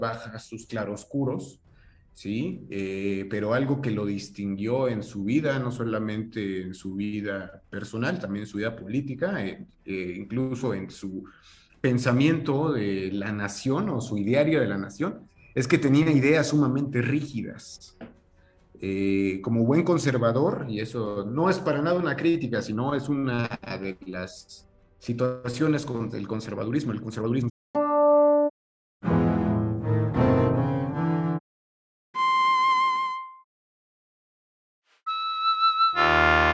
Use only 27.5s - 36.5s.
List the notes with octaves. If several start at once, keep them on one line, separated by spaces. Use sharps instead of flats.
D4
E2 G#2 B2 E3 F3 G#3
A2
A2 D#3
G1 E2 B2 D#3 A3 C4
C#3 C4
D3 E3
C6
E6
D#2 F4